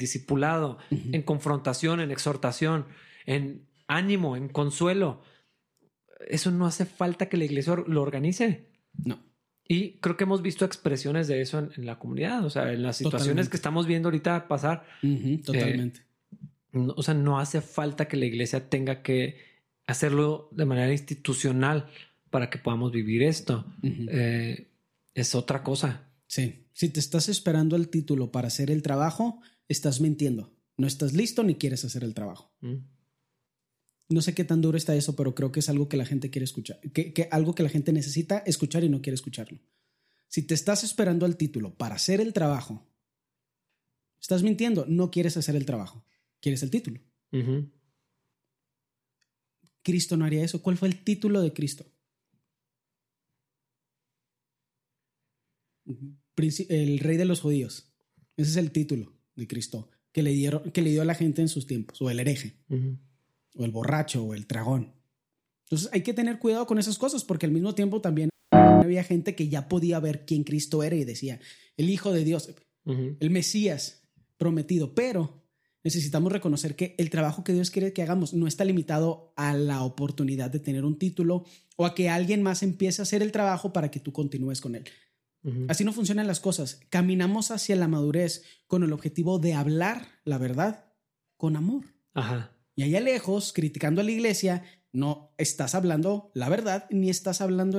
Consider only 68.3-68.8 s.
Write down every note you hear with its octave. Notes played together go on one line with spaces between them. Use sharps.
G#2 F3 D#5 F#5